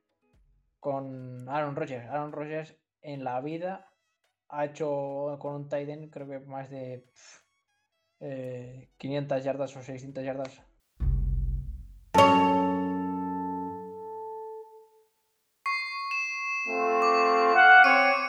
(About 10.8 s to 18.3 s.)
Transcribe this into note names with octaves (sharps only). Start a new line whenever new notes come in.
F#1 C2
F#2 A4 C#5
C#6 C7
E7
A3 C4 F4
D6
F5 F#5
C4 C#5 C#7 D#7